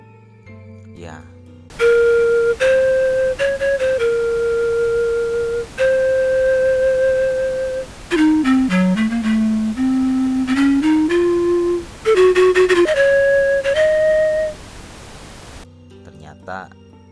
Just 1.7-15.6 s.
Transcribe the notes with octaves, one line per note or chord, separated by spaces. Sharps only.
A#4
C5
C#5
C#5
C5
A#4
C5
F4
D#4
C4
F#3
A3
A#3
A3
C4
C4
C#4
D#4
F4
A4
F#4
F#4
F#4
F#4
F4
D#5
C#5
C#5
D#5